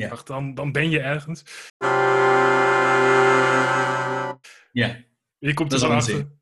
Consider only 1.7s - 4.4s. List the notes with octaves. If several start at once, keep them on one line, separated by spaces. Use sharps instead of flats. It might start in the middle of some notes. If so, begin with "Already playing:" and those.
C3 F#3 D4 F4 G4 B5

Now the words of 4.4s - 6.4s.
Ja, Je komt Dat er dan achter.